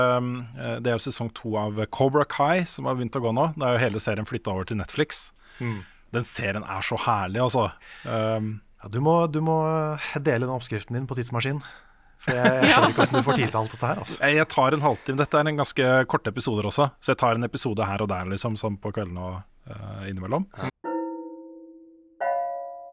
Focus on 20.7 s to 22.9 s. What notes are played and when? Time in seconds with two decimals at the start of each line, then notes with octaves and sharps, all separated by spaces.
20.84 D#4 E4 B4 C5
22.20 C#5 D#5 F5 F#5 B5